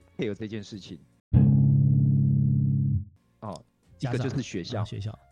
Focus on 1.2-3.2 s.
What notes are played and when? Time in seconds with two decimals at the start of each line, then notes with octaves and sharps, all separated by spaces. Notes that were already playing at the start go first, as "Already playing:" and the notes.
1.33 F2 G#2 C#3 G#3